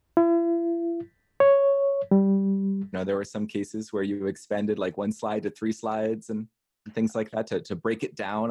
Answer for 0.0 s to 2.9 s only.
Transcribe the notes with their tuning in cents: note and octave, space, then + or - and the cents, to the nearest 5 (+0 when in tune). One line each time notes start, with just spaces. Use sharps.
E4 +40
C#5 +0
G3 -5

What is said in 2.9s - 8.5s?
know, there were some cases where you expanded like one slide to three slides and things like that to, to break it down